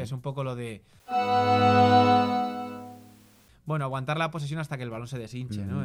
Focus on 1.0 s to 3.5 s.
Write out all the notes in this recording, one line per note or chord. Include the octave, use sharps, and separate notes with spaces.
G#2 B3 F#5 E6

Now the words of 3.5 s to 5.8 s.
bueno, aguantar la posesión hasta que el balón se deshinche, ¿no?